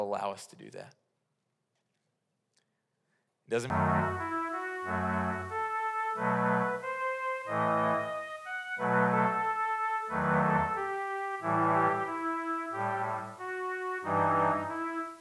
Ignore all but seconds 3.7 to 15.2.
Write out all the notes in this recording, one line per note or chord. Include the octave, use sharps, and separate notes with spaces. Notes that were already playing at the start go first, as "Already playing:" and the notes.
Already playing: F#2 D#3 F#3 A3
F#4
E4
F#4
F#2 F#3 A3
A4
B2 F#3 A3 B4
C5
A2 E3 A3 D#5
F#5
B2 F#3 A3 B4
A4
E2 D#3 F#3 A3 B4
A4
G4
A2 E3 G3 E4
G4
E4
A2 G3 G4
F#4
G2 E3 G3 D#4
E4